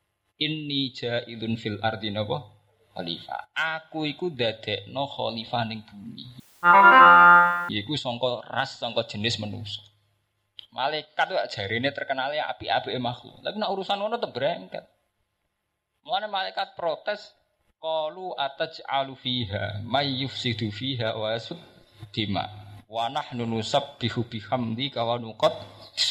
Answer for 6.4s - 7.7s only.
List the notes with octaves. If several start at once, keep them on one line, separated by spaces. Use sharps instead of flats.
F3
G3
F4
C4
F3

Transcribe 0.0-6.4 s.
ini jailun fil ardi napa khalifah. Aku iku no khalifah ning bumi.